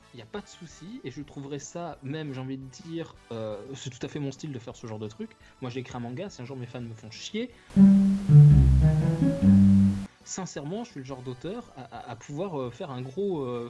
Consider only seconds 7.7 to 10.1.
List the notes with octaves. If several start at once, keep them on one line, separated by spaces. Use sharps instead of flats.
G3
D3
C2
D#3
E3
C#4
G2